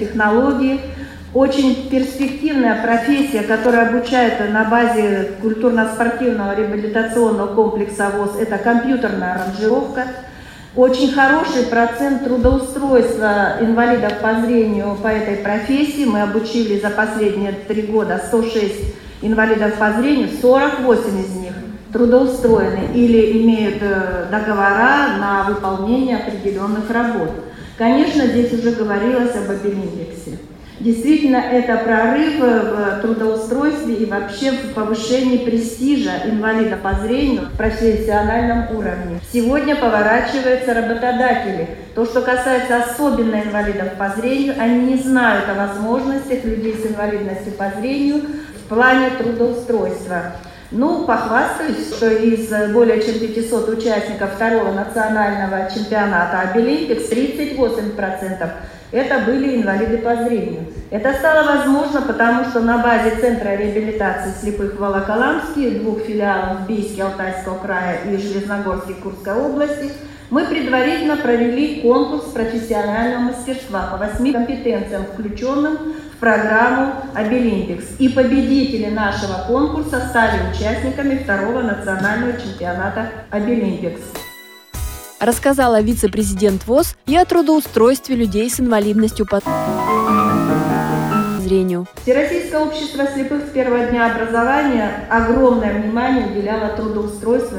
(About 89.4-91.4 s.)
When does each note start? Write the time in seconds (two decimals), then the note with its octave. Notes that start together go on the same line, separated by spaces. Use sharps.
89.46 G#1 B5
89.66 F#3
89.79 B5
89.87 A3 C6
89.97 C#6
90.07 G#2 D6
90.18 D#6
90.29 A1
90.48 D#3
90.69 D#2
90.90 D#3
91.11 G#3 E6